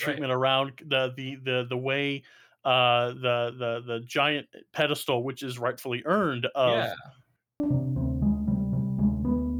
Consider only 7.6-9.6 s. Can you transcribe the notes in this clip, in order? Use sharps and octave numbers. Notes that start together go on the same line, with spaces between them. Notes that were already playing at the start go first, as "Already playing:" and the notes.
Already playing: D4
C3
D2 C4
D2 G#3
C3 G3
C3 G3
D2 G#3
D2 B3